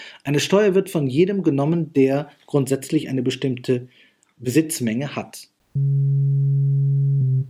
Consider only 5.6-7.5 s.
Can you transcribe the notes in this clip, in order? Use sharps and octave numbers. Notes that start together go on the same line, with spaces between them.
C#3
C3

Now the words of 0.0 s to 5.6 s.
Eine Steuer wird von jedem genommen, der grundsätzlich eine bestimmte Besitzmenge hat.